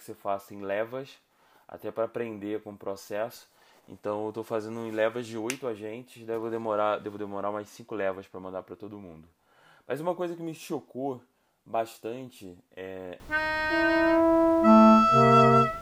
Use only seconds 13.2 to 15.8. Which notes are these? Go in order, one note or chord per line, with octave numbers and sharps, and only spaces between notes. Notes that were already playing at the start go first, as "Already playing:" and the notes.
D#4
E4
A3 E5
C3 A#3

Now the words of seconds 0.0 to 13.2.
que você faça em levas, até para aprender com o processo. Então eu estou fazendo em levas de oito agentes, devo demorar, devo demorar mais cinco levas para mandar para todo mundo. Mas uma coisa que me chocou bastante é,